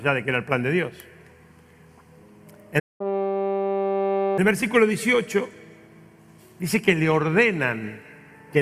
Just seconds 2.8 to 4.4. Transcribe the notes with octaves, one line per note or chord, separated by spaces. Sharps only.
G3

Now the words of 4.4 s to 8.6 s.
el versículo 18 dice que le ordenan que